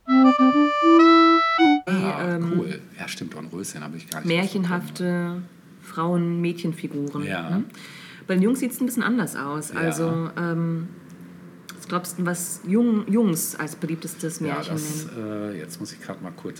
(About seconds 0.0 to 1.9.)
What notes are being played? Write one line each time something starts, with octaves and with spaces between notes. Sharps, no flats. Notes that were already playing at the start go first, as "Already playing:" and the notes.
C4 E5
D5
C4 D5
D4
E4
E5
E4 F#5
D4